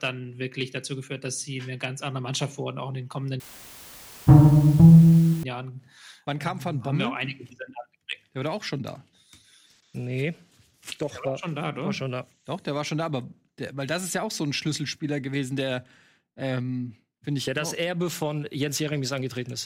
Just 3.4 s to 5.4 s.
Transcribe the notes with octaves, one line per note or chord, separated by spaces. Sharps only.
D3 D#3
E3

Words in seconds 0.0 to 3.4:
dann wirklich dazu geführt, dass sie eine ganz andere Mannschaft wurden, auch in den kommenden